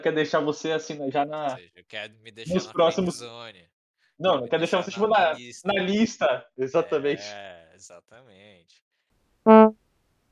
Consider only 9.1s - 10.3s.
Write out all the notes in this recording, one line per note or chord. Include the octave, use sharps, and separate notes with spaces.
A3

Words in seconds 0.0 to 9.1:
quer deixar você assim já Ou na. seja, quer me deixar Nos na próximos- friendzone. Não, quer não me quer deixar deixar você na- tipo na lista. na lista. Exatamente. É, exatamente.